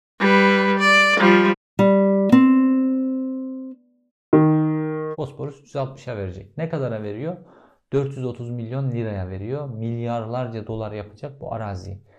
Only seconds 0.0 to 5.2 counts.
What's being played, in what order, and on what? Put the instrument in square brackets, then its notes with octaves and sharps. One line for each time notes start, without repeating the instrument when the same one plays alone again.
[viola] G3 B4
D5
F3 G3
[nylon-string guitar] G3
C4
[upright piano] D#3